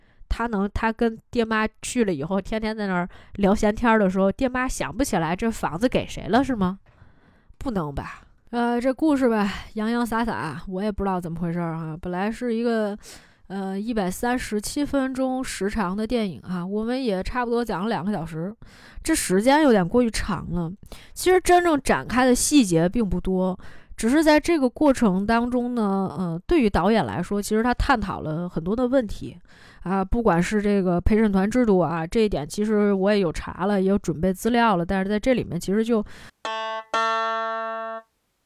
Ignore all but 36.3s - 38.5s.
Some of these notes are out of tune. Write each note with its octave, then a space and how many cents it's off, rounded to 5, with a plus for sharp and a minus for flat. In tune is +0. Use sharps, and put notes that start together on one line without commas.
A3 +10
A3 +35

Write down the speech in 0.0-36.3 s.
他能他跟爹妈去了以后，天天在那儿聊闲天的时候，爹妈想不起来这房子给谁了是吗？不能吧？呃，这故事吧洋洋洒洒，我也不知道怎么回事儿哈。本来是一个。呃，一百三十七分钟时长的电影啊，我们也差不多讲了两个小时，这时间有点过于长了。其实真正展开的细节并不多，只是在这个过程当中呢，呃，对于导演来说，其实他探讨了很多的问题啊，不管是这个陪审团制度啊，这一点其实我也有查了，也有准备资料了，但是在这里面其实就。